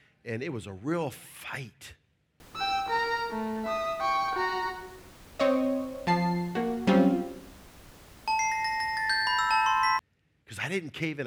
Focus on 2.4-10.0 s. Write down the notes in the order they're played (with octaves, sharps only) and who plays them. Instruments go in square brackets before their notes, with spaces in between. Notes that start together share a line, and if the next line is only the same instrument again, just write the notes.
[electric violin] G5 E6
A#4 A#5
A3
E5 D#6
G5 C#6
F#4 A#5
[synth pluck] C4 C#5 D#5
F3 A5 C7
A#3 F#4
F#3 G3 C4 C#4 F4
[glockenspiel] A5
C7
A#6
A#6
A#6
A6
G6
B5
E6
A5
C6
B6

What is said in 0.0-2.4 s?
And it was a real fight